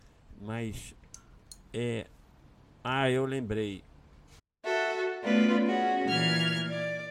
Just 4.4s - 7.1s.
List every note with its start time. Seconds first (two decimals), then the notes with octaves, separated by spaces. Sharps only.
4.64 F#4 A4 E5
5.24 A3 B3 C#4 F4 B4 D5
5.66 C#4 F#4 G#4
6.08 A#2 E3 F6 G#6
6.70 D5